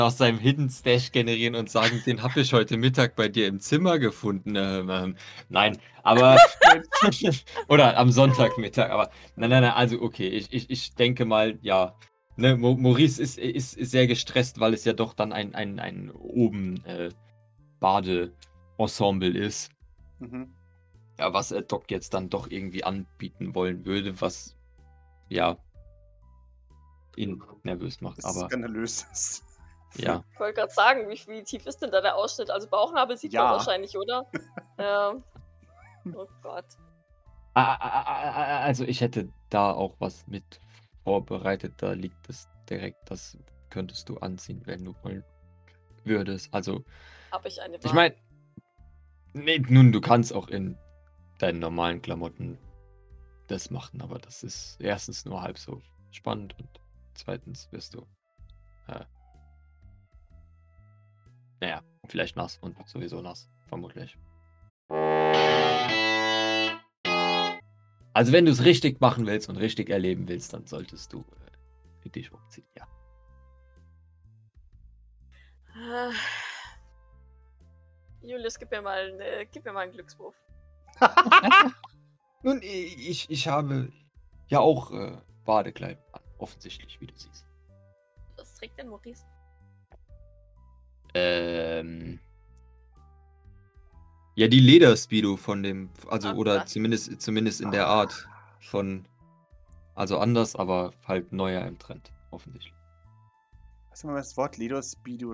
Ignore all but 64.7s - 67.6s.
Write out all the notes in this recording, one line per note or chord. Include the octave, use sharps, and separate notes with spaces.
D#2
B2 F#5
A2 E4
F2 G#4